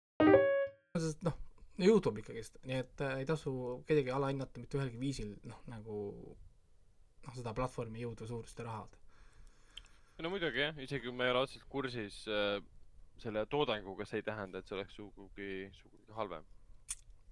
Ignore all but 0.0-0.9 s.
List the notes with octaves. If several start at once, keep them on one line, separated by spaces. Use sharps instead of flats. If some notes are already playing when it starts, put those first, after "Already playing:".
D#4
G4
C#5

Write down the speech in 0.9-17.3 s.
mõttes, et noh, Youtube ikkagist, nii et äh, ei tasu kedagi alahinnata mitte ühelgi viisil, noh nagu noh, seda platvormi jõudu, suurust ja rahad. no muidugi jah, isegi kui me ei ole otseselt kursis äh, selle toodanguga, see ei tähenda, et see oleks sugugi, sugugi halvem.